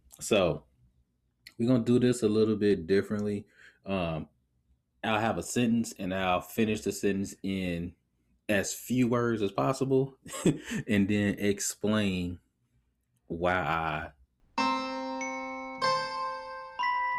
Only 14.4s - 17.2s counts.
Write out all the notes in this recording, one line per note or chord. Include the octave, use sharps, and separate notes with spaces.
C4 A#5
C#7
C5 A5
B5 C6 B6